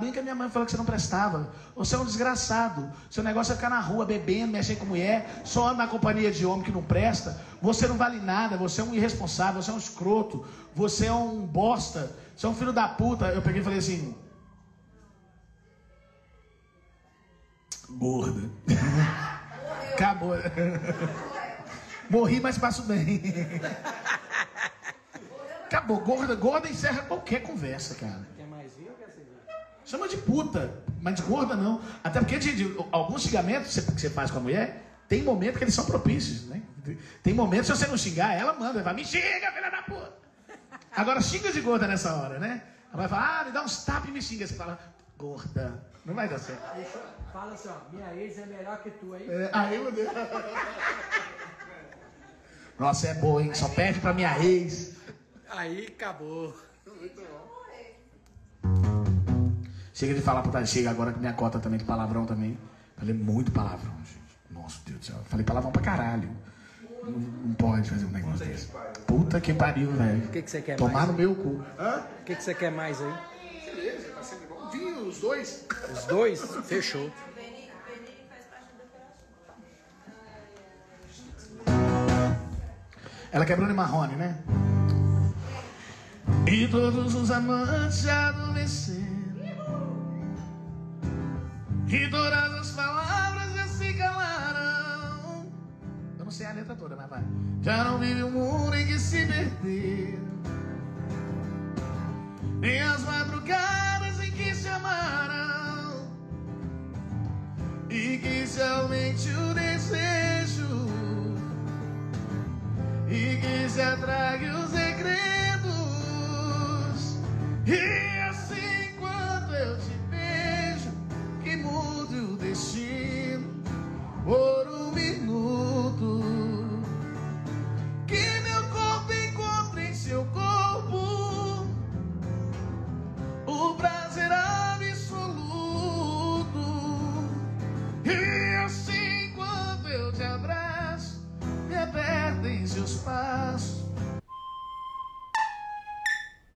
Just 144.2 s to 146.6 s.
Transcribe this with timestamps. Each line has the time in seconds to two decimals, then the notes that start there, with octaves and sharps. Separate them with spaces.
144.29 C6
145.35 G#5 A5
146.06 A6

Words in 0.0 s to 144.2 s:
Bem que a minha mãe falou que você não prestava. Você é um desgraçado. Seu negócio é ficar na rua bebendo, mexendo com mulher. Só anda na companhia de homem que não presta. Você não vale nada. Você é um irresponsável. Você é um escroto. Você é um bosta. Você é um filho da puta. Eu peguei e falei assim: Gorda. Acabou. Morri, mas passo bem. Acabou. Gorda, gorda encerra qualquer conversa, cara. Quer mais vinho ou quer cerveja? Chama de puta, mas de gorda não. Até porque de, de- alguns xingamentos que você, faz com a mulher, tem momentos que eles são propícios, né? Tem momentos, se você não xingar, ela manda, ela fala, me xinga, filha da puta. Agora xinga de gorda nessa hora, né? Ela vai falar, ah, me dá uns tapas e me xinga. Você fala, gorda. Não vai dar certo. Fala assim, ó, minha ex é melhor que tu aí. É, aí, meu Deus. Nossa, é boa, hein? Só perde pra minha ex. Aí acabou. Chega de falar puta, chega agora que minha cota também de palavrão também. Falei muito palavrão, gente. Nossa, Deus do céu. Falei palavrão pra caralho. Não, não pode fazer um negócio desse. Puta que pariu, velho. O que, que você quer Tomar mais? no meu cu. Hã? O que, que você quer mais aí? Dois. Os dois? Fechou. Ela quebrou de marrone, né? E todos os amantes adormeceram. E todas as palavras já se calaram. Eu não sei a letra toda, mas vai. Já não vive um mundo em que se perdeu. Nem as madrugadas amaram. E que se aumente o desejo. E que se atrague os segredos. E assim quando eu te beijo, que mude o destino por um minuto. Seus passos